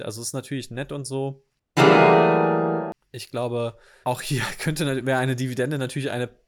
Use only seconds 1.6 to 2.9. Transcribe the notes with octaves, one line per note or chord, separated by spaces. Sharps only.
E3 F#3 G3 A3 A#3 G#4